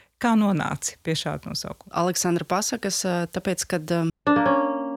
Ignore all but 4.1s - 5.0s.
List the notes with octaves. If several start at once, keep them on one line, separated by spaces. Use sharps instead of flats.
D4
A#3
C#4